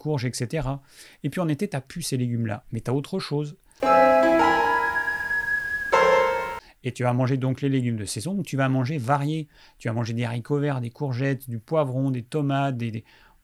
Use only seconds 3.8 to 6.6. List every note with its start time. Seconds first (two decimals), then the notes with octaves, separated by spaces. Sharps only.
3.83 C4 E5 G#5 E6
4.23 E4 G#6
4.39 A#4 G#5 B5
5.92 A4 A#4 C5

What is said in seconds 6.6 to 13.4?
Et tu vas manger donc les légumes de saison, tu vas manger varié. Tu vas manger des haricots verts, des courgettes, du poivron, des tomates, des,